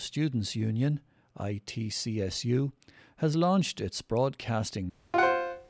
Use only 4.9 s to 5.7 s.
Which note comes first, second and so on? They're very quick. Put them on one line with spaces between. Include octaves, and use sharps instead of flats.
F4 F#5 C5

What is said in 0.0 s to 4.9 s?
Students Union, ITCSU, has launched its broadcasting